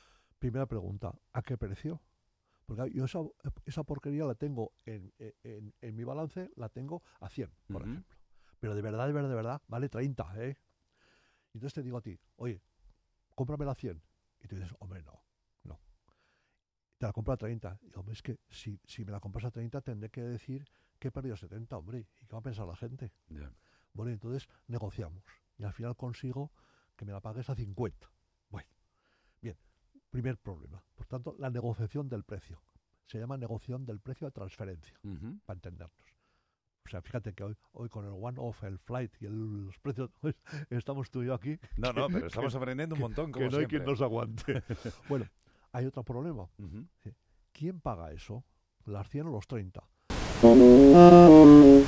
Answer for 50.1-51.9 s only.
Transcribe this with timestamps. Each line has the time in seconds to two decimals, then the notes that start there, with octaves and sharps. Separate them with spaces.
50.43 A#2
50.54 C3
50.60 B2
50.77 C#3
50.94 F3
51.11 F3
51.28 D#3
51.44 D3
51.62 C#3